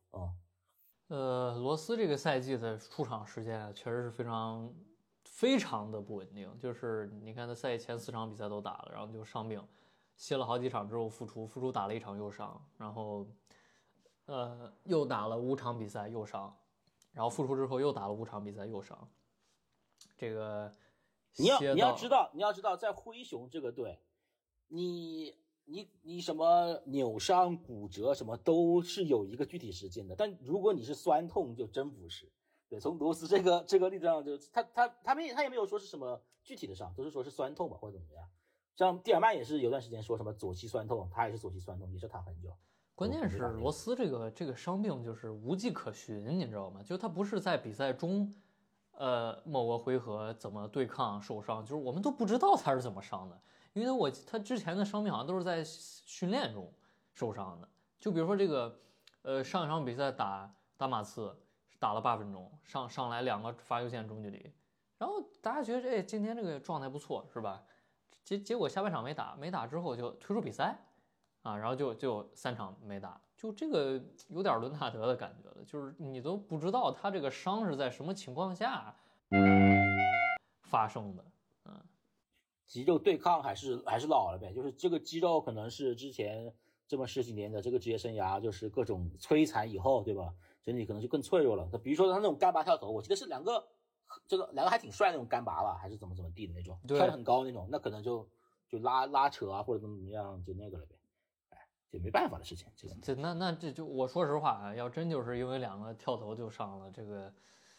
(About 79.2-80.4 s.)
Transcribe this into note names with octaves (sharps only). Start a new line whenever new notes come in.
G2 F5
F#5
F5
F#5
F5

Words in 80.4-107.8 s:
发生的，嗯，肌肉对抗还是还是老了呗，就是这个肌肉可能是之前这么十几年的这个职业生涯，就是各种摧残以后，对吧？整体可能就更脆弱了。他比如说他那种干拔跳投，我记得是两个这个两个还挺帅那种干拔吧，还是怎么怎么地的那种，对跳得很高那种，那可能就就拉拉扯啊或者怎么怎么样就那个了呗，哎，这没办法的事情，这个这那那这就我说实话啊，要真就是因为两个跳投就上了，这个